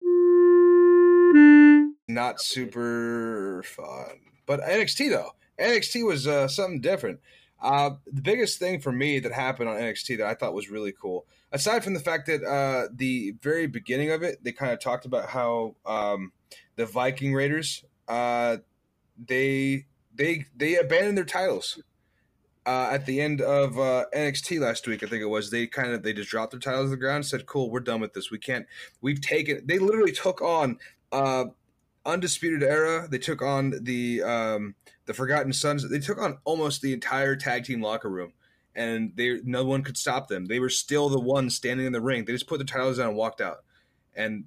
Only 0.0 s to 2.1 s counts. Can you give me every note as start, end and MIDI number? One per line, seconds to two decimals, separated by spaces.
0.04 1.28 65
1.33 1.86 62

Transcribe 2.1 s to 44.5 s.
not super fun. But NXT though, NXT was uh, something different. Uh, the biggest thing for me that happened on NXT that I thought was really cool, aside from the fact that uh, the very beginning of it, they kind of talked about how um, the Viking Raiders uh, they they they abandoned their titles uh, at the end of uh, NXT last week, I think it was, they kind of they just dropped their titles to the ground, said, "Cool, we're done with this. We can't. We've taken." They literally took on uh, Undisputed Era. They took on the um, the Forgotten Sons. They took on almost the entire tag team locker room, and they no one could stop them. They were still the ones standing in the ring. They just put their titles down and walked out. And